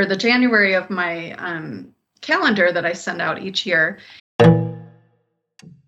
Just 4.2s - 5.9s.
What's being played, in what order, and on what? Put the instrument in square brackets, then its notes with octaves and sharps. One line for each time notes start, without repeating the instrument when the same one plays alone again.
[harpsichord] A#2 E3